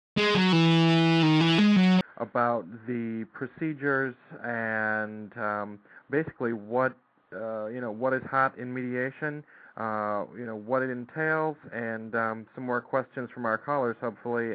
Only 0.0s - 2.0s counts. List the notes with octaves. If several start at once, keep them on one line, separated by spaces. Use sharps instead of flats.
G#3
F#3
E3
D#3
E3
G#3
F#3